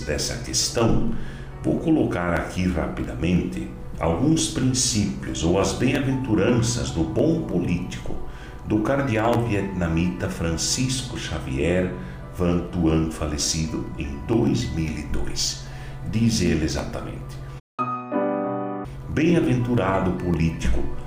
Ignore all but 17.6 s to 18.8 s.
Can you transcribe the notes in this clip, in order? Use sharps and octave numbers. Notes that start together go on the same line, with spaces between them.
B2 D#6
G3 B3 D4
B2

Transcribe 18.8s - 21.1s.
Bem-aventurado político